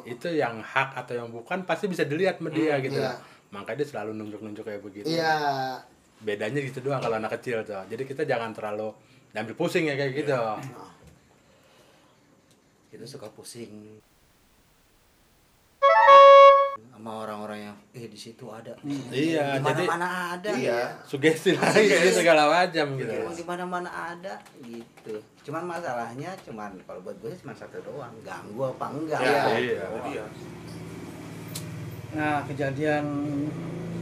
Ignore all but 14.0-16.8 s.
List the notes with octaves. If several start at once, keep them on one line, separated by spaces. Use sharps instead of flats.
C#5
E5
A5
A#5
C#5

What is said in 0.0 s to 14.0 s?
itu yang hak atau yang bukan pasti bisa dilihat sama dia gitu iya. loh. makanya dia selalu nunjuk-nunjuk kayak begitu iya bedanya gitu doang kalau anak kecil tuh jadi kita jangan terlalu ambil pusing ya kayak gitu Kita suka pusing